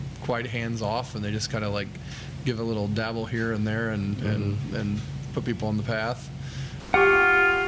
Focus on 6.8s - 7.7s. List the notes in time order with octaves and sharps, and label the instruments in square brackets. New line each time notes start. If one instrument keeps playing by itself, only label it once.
[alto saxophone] F4 [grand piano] G4 [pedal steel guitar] F#5 C#6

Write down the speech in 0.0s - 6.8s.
quite hands-off, and they just kind of like give a little dabble here and there, and and and put people on the path,